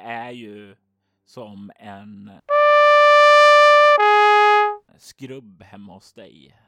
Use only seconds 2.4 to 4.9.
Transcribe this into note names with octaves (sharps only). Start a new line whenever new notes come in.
D5
G#4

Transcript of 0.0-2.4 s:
är ju som en